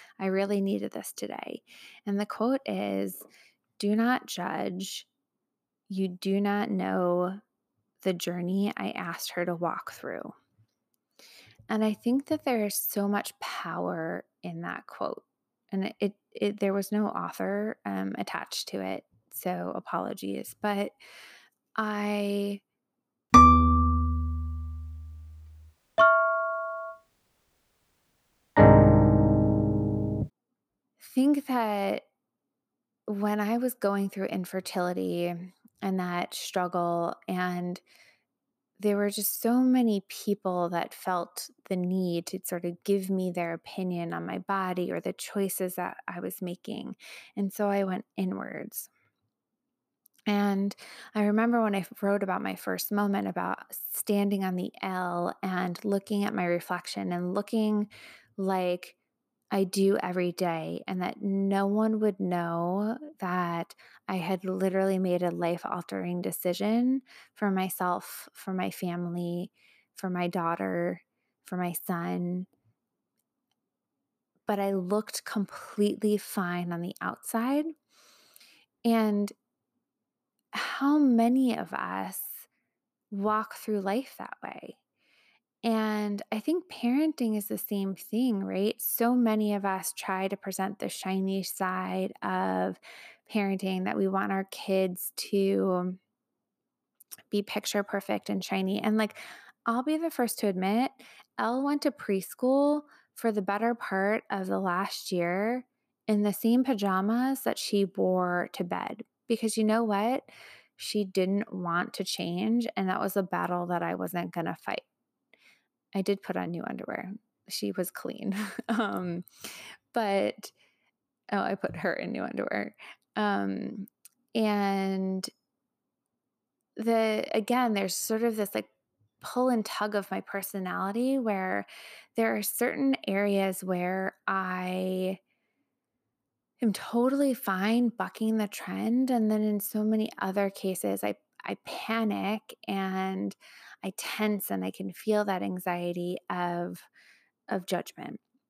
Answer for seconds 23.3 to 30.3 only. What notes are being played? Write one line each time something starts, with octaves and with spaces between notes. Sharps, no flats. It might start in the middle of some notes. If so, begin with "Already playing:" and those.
D#2 B3 D6
E5 C#6 F6
C2 G#2 D#3 G#3 D4 A#5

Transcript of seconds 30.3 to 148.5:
think that when I was going through infertility and that struggle, and there were just so many people that felt the need to sort of give me their opinion on my body or the choices that I was making. And so I went inwards. And I remember when I wrote about my first moment about standing on the L and looking at my reflection and looking like I do every day, and that no one would know that I had literally made a life altering decision for myself, for my family, for my daughter, for my son. But I looked completely fine on the outside. And how many of us walk through life that way? And I think parenting is the same thing, right? So many of us try to present the shiny side of parenting that we want our kids to be picture perfect and shiny. And like, I'll be the first to admit, Elle went to preschool for the better part of the last year in the same pajamas that she wore to bed. Because you know what? she didn't want to change. And that was a battle that I wasn't going to fight. I did put on new underwear. She was clean. um, but, oh, I put her in new underwear. Um, and the, again, there's sort of this like pull and tug of my personality where there are certain areas where I am totally fine bucking the trend. And then in so many other cases, I, I panic and I tense and I can feel that anxiety of, of judgment.